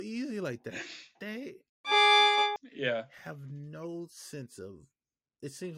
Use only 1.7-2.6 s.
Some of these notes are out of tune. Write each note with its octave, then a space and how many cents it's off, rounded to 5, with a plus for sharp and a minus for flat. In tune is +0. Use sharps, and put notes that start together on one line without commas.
G#4 +0 D6 +0